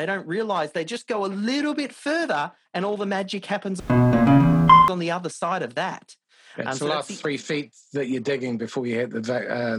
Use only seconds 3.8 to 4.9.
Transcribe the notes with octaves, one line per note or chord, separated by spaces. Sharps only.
B2
A#2
C#3
E2
C6